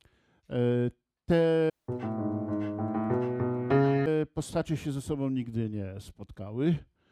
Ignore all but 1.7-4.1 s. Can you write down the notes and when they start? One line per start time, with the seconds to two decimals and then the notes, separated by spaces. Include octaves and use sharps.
1.88 B2
2.03 A2
2.18 G#2
2.48 G#2
2.78 A2
2.94 A2
3.10 B2
3.40 B2
3.70 C#3